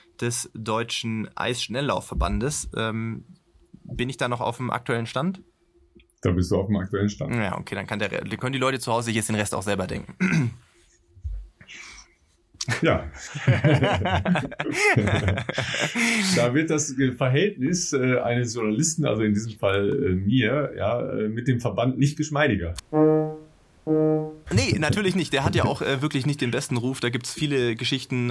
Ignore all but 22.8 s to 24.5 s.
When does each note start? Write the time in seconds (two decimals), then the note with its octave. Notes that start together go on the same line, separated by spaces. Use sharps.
22.93 D#3
23.87 D#3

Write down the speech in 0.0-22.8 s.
des deutschen Eisschnelllaufverbandes. Ähm, bin ich da noch auf dem aktuellen Stand? Da bist du auf dem aktuellen Stand. Ja, okay, dann kann der, können die Leute zu Hause jetzt den Rest auch selber denken. Ja. da wird das Verhältnis äh, eines Journalisten, also in diesem Fall äh, mir, ja, äh, mit dem Verband nicht geschmeidiger.